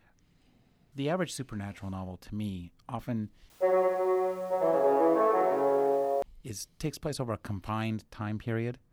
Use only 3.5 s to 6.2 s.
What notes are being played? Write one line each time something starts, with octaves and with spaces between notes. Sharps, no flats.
F#3
F#3
F#3
F#3
E3
C#3
C#3
E3
A3
F#3
C#3